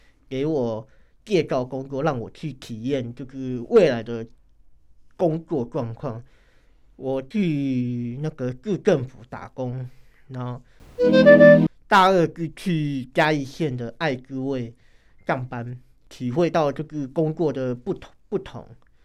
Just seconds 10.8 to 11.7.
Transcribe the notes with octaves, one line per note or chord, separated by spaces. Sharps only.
E3 G#3 B3 D#4 B4
C5
D5
D5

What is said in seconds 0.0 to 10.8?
给我介绍工作，让我去体验就是未来的工作状况。我去那个市政府打工，然后